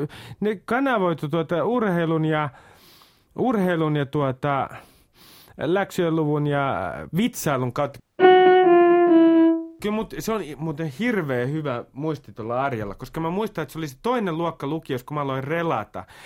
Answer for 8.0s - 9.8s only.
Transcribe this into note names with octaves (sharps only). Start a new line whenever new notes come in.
F#4
F4
E4